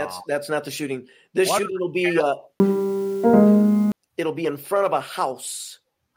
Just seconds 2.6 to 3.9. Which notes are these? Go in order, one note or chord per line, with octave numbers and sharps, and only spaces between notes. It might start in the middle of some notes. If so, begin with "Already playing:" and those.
Already playing: G3
A#3
G#3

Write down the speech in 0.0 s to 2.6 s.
that's that's not the shooting. This What? shooting will be uh,